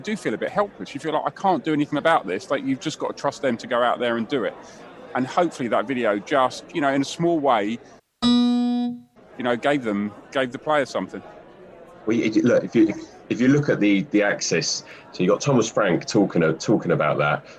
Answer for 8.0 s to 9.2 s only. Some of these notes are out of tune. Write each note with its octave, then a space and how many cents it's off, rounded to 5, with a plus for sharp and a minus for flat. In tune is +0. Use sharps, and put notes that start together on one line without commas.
B3 -30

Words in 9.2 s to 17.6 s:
you know, gave them gave the players something. Well, look if you if you look at the the axis, so you have got Thomas Frank talking talking about that.